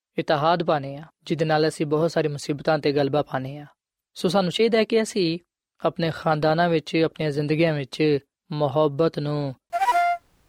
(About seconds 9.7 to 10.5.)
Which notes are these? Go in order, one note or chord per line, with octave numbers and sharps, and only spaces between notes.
F5
G5
B5
F5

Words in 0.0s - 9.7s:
ਇਤਿਹਾਦ ਪਾਣੇ ਆ ਜਿਹਦੇ ਨਾਲ ਅਸੀਂ ਬਹੁਤ ਸਾਰੀ ਮੁਸੀਬਤਾਂ ਤੇ ਗਲਬਾ ਪਾਣੇ ਆ ਸੋ ਸਾਨੂੰ ਚਾਹੀਦਾ ਹੈ ਕਿ ਅਸੀਂ ਆਪਣੇ ਖਾਨਦਾਨਾਂ ਵਿੱਚ, ਆਪਣੀਆਂ ਜ਼ਿੰਦਗੀਆਂ ਵਿੱਚ ਮੁਹੱਬਤ ਨੂੰ